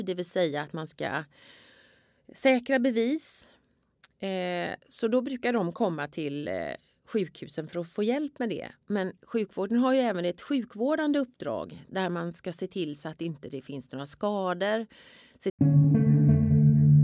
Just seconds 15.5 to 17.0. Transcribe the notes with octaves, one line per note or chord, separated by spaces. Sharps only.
D3 C#4
D3
A3
D3
F2 A3
D3
D3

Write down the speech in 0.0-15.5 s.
det vill säga att man ska säkra bevis. Eh, så då brukar de komma till eh, sjukhusen för att få hjälp med det. Men sjukvården har ju även ett sjukvårdande uppdrag där man ska se till så att inte det finns några skador, se